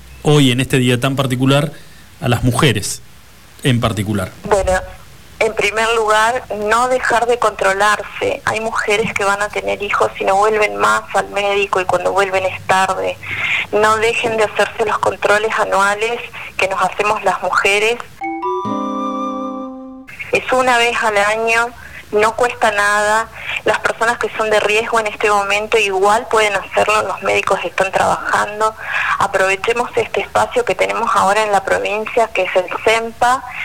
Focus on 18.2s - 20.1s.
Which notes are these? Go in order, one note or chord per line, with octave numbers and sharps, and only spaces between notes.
E4 G5 C#7
F#4 B5 D6
G#3 C4 D4